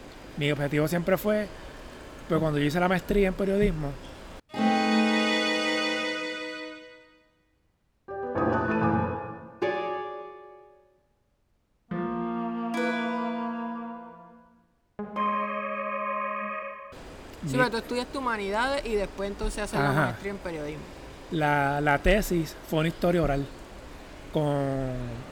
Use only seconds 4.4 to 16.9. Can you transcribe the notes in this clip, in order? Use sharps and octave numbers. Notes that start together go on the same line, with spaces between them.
A3 C4 D#4 G#4 B4
G4 D5
B3
F1 A#1 A2 G4 B4 D#6
A5 D#6 F#6
E3 A3 B4 A6 D#7
F#1 A2 E3 G#5 D6
F#4 G#4 C#5 D5
F3 A#3
E4 B4
G#3
C#5 D#5 C6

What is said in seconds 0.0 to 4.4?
Mi objetivo siempre fue, pues cuando yo hice la maestría en periodismo,